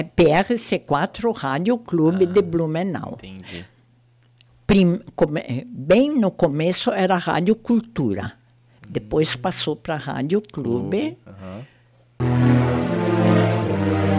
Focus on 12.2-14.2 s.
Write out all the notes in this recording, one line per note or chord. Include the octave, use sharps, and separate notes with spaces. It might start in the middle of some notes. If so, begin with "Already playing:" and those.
Already playing: E2 B2
C#4
A2 F3 D4
D#4
G2 D#3